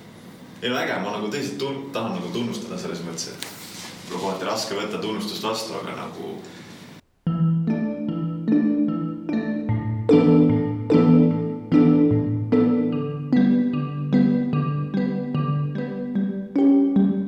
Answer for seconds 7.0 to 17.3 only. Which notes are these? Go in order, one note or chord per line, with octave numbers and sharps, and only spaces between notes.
E3
A3 D4
E3
A3 D4
E3
A3 D4
A2
E3 B3 D4 A4
A2
E3 B3 D4 A4
A2
E3 B3 D4 A4
A2
E3 B3 D4 A4
D3
G3 B3
D3
G3 B3
D3
G3 B3
D3
G3 B3
G3
C#4 G4
G3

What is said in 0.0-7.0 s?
ei no äge, ma nagu tõsiselt tun-, tahan nagu tunnustada selles mõttes, et võib-olla kohati raske võtta tunnustust vastu, aga nagu